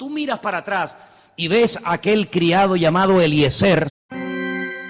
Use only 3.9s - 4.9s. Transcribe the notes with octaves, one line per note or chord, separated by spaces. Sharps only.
F#3 C4 G5 C6 B6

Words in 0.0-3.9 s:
tú miras para atrás y ves a aquel criado llamado Eliezer.